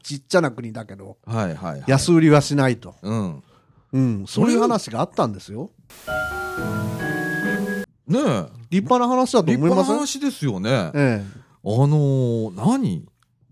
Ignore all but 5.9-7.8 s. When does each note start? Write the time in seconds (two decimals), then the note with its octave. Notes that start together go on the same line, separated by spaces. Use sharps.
6.07 G1 D2 D#5 F#5 F6 F#7
6.31 F#4 G5
6.57 G#2 B2 E3 A3 B3
6.99 D3 D#3 F3 F#4 G#6
7.42 G3 G#3 B3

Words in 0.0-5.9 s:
ちっちゃな国だけど、はいはいはい。安売りはしないと。うん。うん。そういう話があったんですよ。